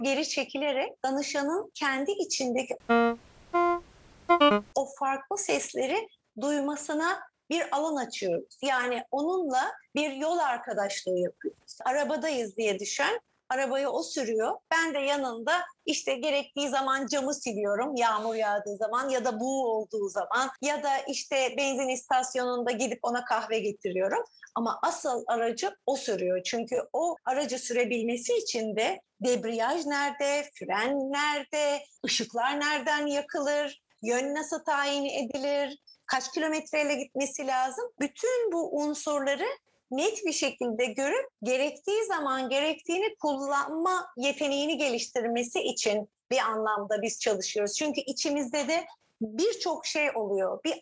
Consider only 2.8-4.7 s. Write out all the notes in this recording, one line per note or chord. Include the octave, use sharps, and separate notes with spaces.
A#3
F4
F4
D4
G#3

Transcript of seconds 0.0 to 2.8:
geri çekilerek danışanın kendi içindeki